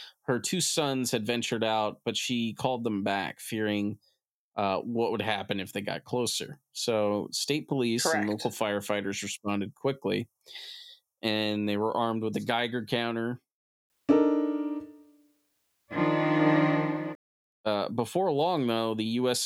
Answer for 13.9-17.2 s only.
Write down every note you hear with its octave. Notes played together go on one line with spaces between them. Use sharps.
D4 D#4 A4 A#4
D#3 F3 D4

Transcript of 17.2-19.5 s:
Uh, before long, though, the U.S.